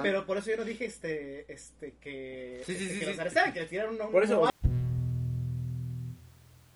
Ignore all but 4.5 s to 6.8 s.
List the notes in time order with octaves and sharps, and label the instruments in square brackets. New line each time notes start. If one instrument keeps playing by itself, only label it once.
[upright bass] E2 B2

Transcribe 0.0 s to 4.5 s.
Pero por eso yo no dije este, este, que, Sí, sí, este, sí, que sí. los arrestaran, que le tiraran un, un Por eso, o Moab.